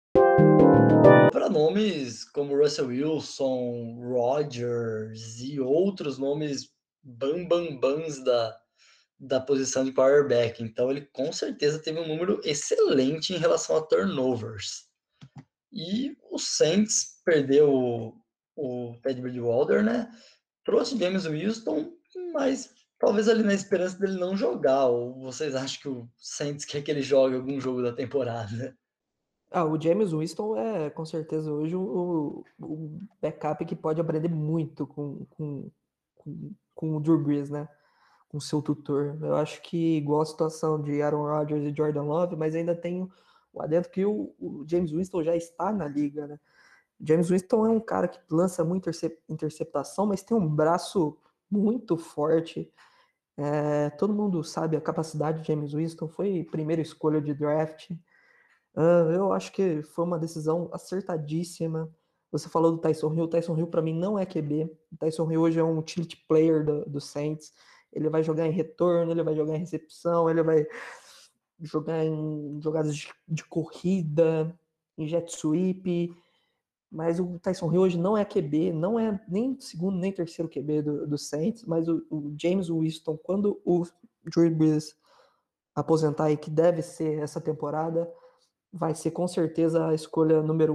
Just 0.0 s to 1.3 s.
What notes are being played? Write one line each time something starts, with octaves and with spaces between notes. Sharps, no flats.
F4 G4 C5
D#3 G3
C#4 F4 A4 B4
A#2 A3
D#4
C3 G4 B4 D5 D#5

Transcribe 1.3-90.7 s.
para nomes como Russell Wilson, Rodgers e outros nomes bambambans da, da posição de quarterback. Então ele com certeza teve um número excelente em relação a turnovers. E o Saints perdeu o, o Ted Bridgewater, né? Trouxe James Winston, mas talvez ali na esperança dele não jogar. Ou vocês acham que o Saints quer que ele jogue algum jogo da temporada? Ah, o James Winston é com certeza hoje o, o backup que pode aprender muito com, com, com, com o Drew Brees, né? Com seu tutor. Eu acho que igual a situação de Aaron Rodgers e Jordan Love, mas ainda tem o adentro que o, o, James Winston já está na liga, né? James Winston é um cara que lança muita interceptação, mas tem um braço muito forte. É, todo mundo sabe a capacidade de James Winston, foi primeira escolha de draft. Eu acho que foi uma decisão acertadíssima. Você falou do Tyson Hill. O Tyson Hill, para mim, não é QB. O Tyson Hill hoje é um utility player do, do Saints. Ele vai jogar em retorno, ele vai jogar em recepção, ele vai jogar em jogadas de, de corrida, em jet sweep, mas o Tyson Hill hoje não é QB, não é nem segundo nem terceiro QB do, do Saints, mas o, o James Winston, quando o Drew Brees aposentar e que deve ser essa temporada, vai ser com certeza a escolha número